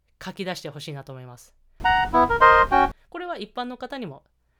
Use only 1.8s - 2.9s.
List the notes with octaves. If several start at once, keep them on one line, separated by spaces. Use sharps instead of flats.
F#5 A#5
B3 E4
A#4
A#4 C5 D#5 C6
C#4 F#4 G5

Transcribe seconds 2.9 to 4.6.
これは一般の方にも、